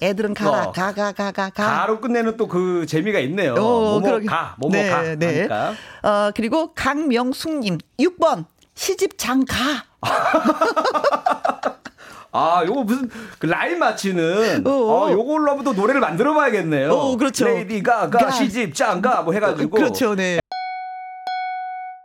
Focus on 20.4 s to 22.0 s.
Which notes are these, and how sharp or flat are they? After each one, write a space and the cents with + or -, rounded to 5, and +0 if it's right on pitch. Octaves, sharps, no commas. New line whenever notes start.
F#5 +10
F#5 +5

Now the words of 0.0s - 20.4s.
애들은 가라. 어. 가, 가, 가, 가, 가. 가로 끝내는 또 그 재미가 있네요. 어, 뭐뭐 가, 뭐뭐 네, 가. 네. 하니까. 어, 그리고 강명숙님, 6번. 시집 장 가. 아, 요거 무슨 그 라인 맞히는 어, 어. 어 요걸로 한번 또 노래를 만들어 봐야겠네요. 어, 그렇죠. 레이디 가가 시집 짱가 뭐 해 가지고 그렇죠, 네.